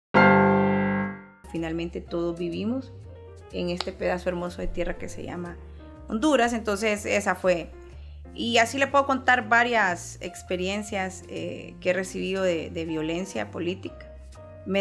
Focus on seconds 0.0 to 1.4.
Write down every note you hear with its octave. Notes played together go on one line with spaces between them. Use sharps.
G1 G4 C5 A5 F6 C7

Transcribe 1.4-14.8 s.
finalmente todos vivimos en este pedazo hermoso de tierra que se llama Honduras. Entonces esa fue. Y así le puedo contar varias experiencias eh, que he recibido de, violencia política. Me